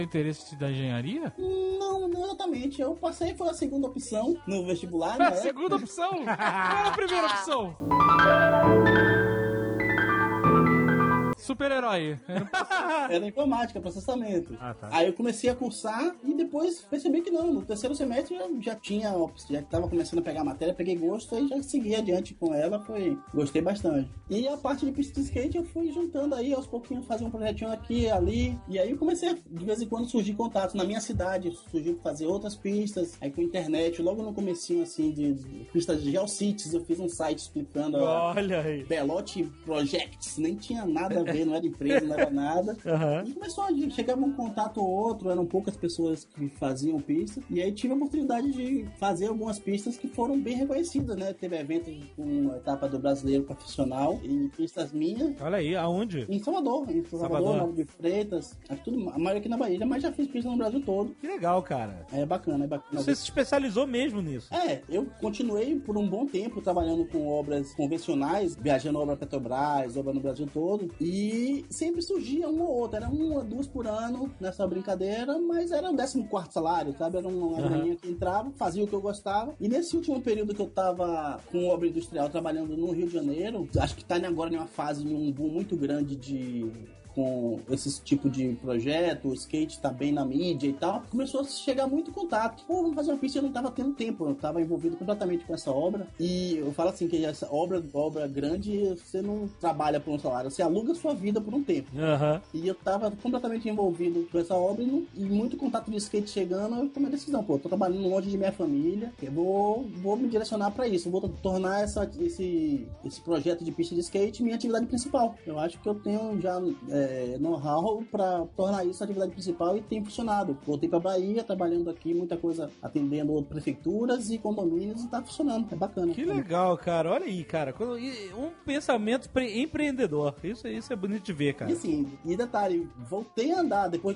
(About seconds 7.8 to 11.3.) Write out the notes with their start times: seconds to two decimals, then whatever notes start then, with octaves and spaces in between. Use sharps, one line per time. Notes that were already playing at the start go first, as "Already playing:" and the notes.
Already playing: A1 G2 D3
7.91 B5
8.00 D6
8.09 E6
8.19 G6
8.25 D5
8.30 E5
8.41 E5
8.52 A5
8.63 B1 A2 A3 B5
8.86 A6
8.95 G6
9.07 A6
9.80 B6
9.89 A6
9.98 G6
10.09 D6
10.21 A5
10.32 B5
10.44 E2 B2 A3 D6
10.54 E6
10.66 B6
10.88 G6
11.00 D6
11.11 B5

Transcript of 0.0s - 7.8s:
o interesse da engenharia? Não, não exatamente. Eu passei, foi a segunda opção no vestibular. É na a época. segunda opção! Qual era a primeira opção?